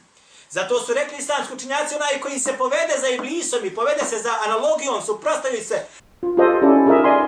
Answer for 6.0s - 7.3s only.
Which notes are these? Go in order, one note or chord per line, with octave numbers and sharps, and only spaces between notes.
F4
F4 G4 A4 C5 D#5
C#4 D#4 E4 G4 A4 D5
D#4 F4 G#4 A#4 D#5 E5
D#4 D5 D#5 G#5 C6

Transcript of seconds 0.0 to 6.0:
Zato su rekli islamski učinjaci, onaj koji se povede za iblisom i povede se za analogijom, suprostavi se